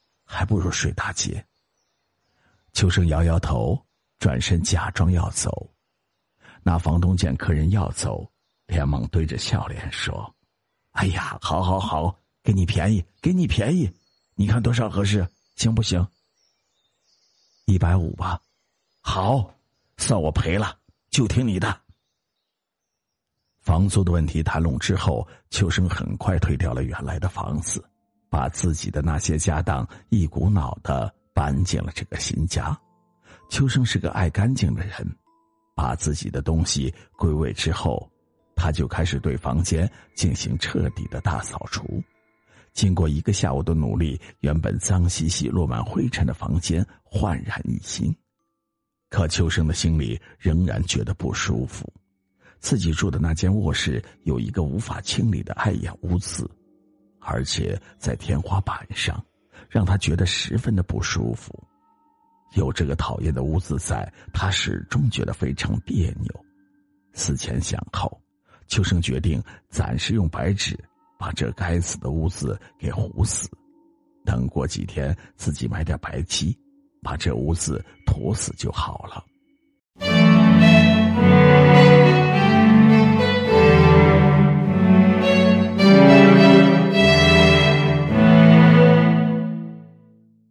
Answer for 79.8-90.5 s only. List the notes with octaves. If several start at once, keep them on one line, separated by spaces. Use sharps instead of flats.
F#2 E3 A3 D5
E5
F#2 D3 F#3 B3
B4
F#4
G2 D3 A3 G4
A4
B4
E2 D3 G3 A4
G2 F#3 A3
C#5
C#3 E3 G3 D5
E5
E5
E2 D3 G3 E5
A2 E3 B3